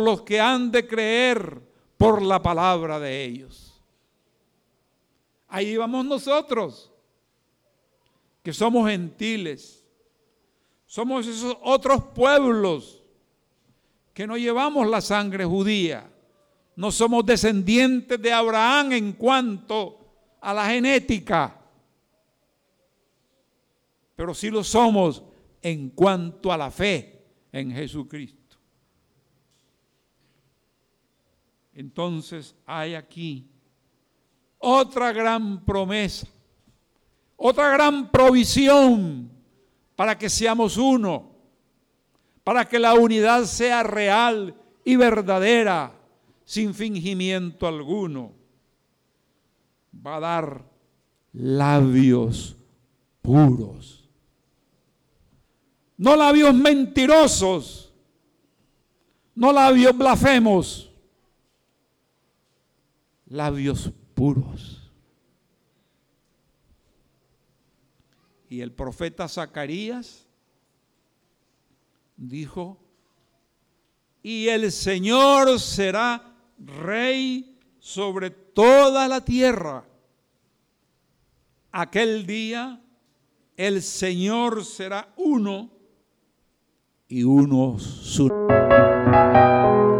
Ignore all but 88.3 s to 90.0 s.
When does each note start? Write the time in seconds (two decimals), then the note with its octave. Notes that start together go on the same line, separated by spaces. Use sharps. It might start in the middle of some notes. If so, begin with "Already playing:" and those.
Already playing: G#3
88.49 B2 C#5 E5
88.70 C#5 E5
88.78 B2
89.06 B2
89.13 E5 G#5
89.35 B2 D#5 G5
89.64 G#3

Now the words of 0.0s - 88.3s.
los que han de creer por la palabra de ellos. Ahí vamos nosotros, que somos gentiles, somos esos otros pueblos que no llevamos la sangre judía, no somos descendientes de Abraham en cuanto a la genética, pero sí lo somos en cuanto a la fe en Jesucristo. Entonces hay aquí otra gran promesa, otra gran provisión para que seamos uno, para que la unidad sea real y verdadera, sin fingimiento alguno. Va a dar labios puros, no labios mentirosos, no labios blasfemos, labios puros. Y el profeta Zacarías dijo, y el Señor será rey sobre toda la tierra. Aquel día el Señor será uno y uno su